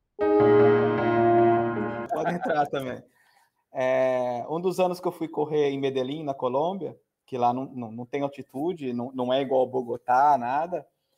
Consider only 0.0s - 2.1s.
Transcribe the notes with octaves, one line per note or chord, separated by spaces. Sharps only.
D#4 G#4
A#2
A#2
A#2
A#2 F4
A#2
A#2
A#2
G#3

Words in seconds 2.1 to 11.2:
Pode entrar também. É, um dos anos que eu fui correr em Medellín, na Colômbia, que lá não, não, não tem altitude, não, não é igual Bogotá, nada,